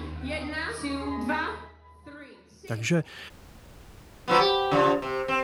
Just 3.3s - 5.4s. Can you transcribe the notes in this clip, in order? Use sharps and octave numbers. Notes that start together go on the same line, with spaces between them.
F3 F#3 B3
G4
C#3 F3
C3
C4